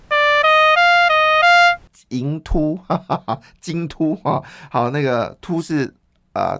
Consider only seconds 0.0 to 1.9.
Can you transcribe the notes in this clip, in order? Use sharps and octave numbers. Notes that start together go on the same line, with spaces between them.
D5
D#5
F5
D#5
F5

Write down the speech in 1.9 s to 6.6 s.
银突，哈哈哈，金突啊，好，那个突是啊！